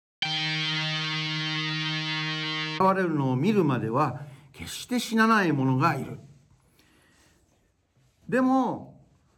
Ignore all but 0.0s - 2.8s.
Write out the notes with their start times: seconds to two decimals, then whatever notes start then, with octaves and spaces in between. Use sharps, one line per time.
0.23 D#3 G5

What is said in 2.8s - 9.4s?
れるのを見るまでは、決して死なない者がいる。でも、